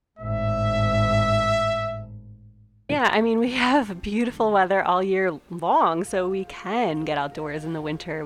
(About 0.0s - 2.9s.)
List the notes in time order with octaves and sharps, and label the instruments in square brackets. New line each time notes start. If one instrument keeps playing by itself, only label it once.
[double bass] G#1 A2 [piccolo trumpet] E5